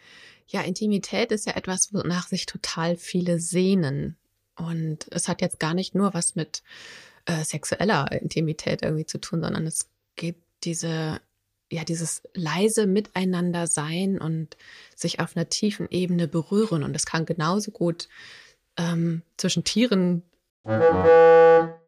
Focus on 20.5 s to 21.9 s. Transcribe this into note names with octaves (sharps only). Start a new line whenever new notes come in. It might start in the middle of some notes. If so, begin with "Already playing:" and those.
A2
E3
F#2
E3